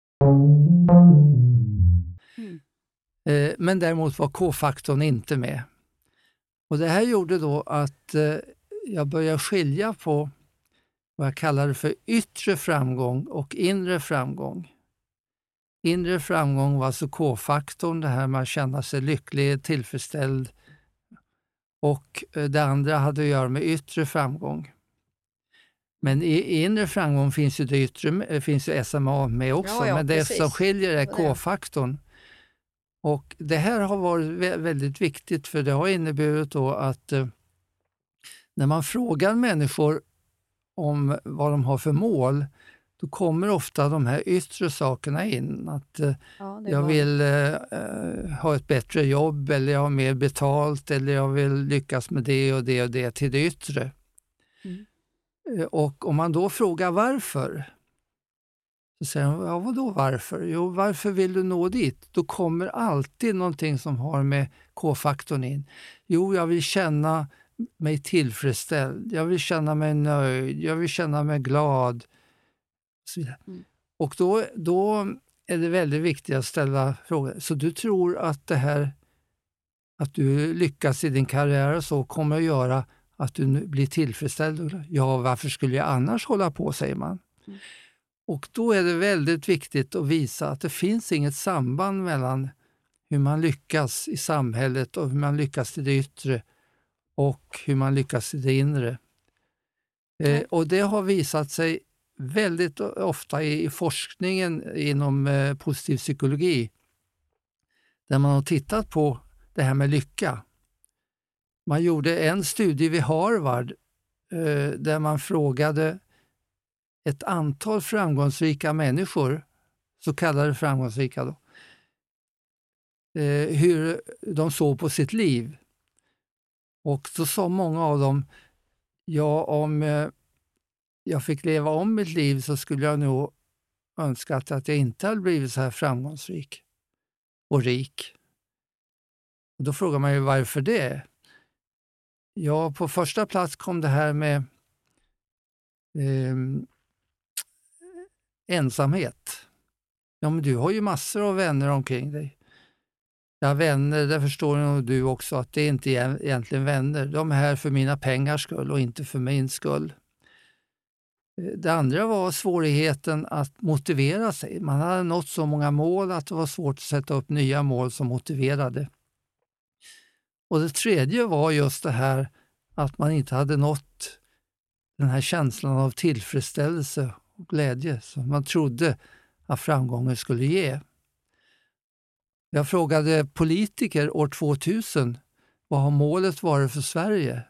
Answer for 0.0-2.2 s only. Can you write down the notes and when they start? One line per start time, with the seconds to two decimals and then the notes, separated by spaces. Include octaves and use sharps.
0.21 C#3
0.43 D3
0.66 F3
0.89 F3
1.10 D3
1.33 B2
1.55 G#2
1.77 F2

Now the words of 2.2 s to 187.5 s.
Mm. Eh, men däremot var K-faktorn inte med. Och Det här gjorde då att eh, jag började skilja på vad jag kallade för yttre framgång och inre framgång. Inre framgång var alltså K-faktorn, det här med att känna sig lycklig, tillfredsställd. Och eh, det andra hade att göra med yttre framgång. Men i inre framgång finns ju, det yttre, eh, finns ju SMA med också, ja, ja, men det precis. som skiljer är K-faktorn. Och Det här har varit väldigt viktigt för det har inneburit då att eh, när man frågar människor om vad de har för mål, då kommer ofta de här yttre sakerna in. Att eh, ja, jag vill eh, ha ett bättre jobb eller jag har mer betalt eller jag vill lyckas med det och det och det till det yttre. Mm. Eh, och om man då frågar varför, så säger de, ja vadå varför? Jo, varför vill du nå dit? Då kommer alltid någonting som har med K-faktorn in. Jo, jag vill känna mig tillfredsställd, jag vill känna mig nöjd, jag vill känna mig glad. Och, så vidare. Mm. och då, då är det väldigt viktigt att ställa frågan, så du tror att det här att du lyckas i din karriär och så kommer att göra att du blir tillfredsställd? Ja, varför skulle jag annars hålla på, säger man. Mm. Och då är det väldigt viktigt att visa att det finns inget samband mellan hur man lyckas i samhället och hur man lyckas i det yttre och hur man lyckas i det inre. Eh, och det har visat sig väldigt ofta i, i forskningen inom eh, positiv psykologi, där man har tittat på det här med lycka. Man gjorde en studie vid Harvard eh, där man frågade ett antal framgångsrika människor, så kallade framgångsrika, då, eh, hur de såg på sitt liv. Och så sa många av dem, ja om eh, jag fick leva om mitt liv så skulle jag nog önskat att jag inte hade blivit så här framgångsrik och rik. Och då frågar man ju varför det? Ja, på första plats kom det här med eh, ensamhet. Ja, men du har ju massor av vänner omkring dig. Ja, vänner, det förstår nog du också att det är inte egentligen vänner. De är här för mina pengars skull och inte för min skull. Det andra var svårigheten att motivera sig. Man hade nått så många mål att det var svårt att sätta upp nya mål som motiverade. Och det tredje var just det här att man inte hade nått den här känslan av tillfredsställelse och glädje som man trodde att framgången skulle ge. Jag frågade politiker år 2000, vad har målet varit för Sverige?